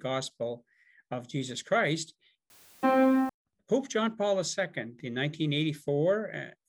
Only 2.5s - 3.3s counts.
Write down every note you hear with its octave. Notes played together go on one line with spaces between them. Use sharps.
C4